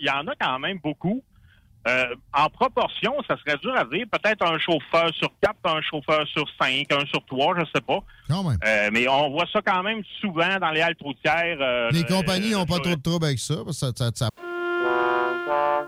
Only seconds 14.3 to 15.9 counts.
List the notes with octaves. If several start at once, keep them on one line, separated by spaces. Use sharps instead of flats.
F4
B2
D3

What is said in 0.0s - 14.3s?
Il y en a quand même beaucoup. Euh, en proportion, ça serait dur à dire. Peut-être un chauffeur sur quatre, un chauffeur sur cinq, un sur trois, je sais pas. Euh, mais on voit ça quand même souvent dans les haltes routières. euh, Les compagnies n'ont pas trop de trouble avec ça, parce que ça, ça- ça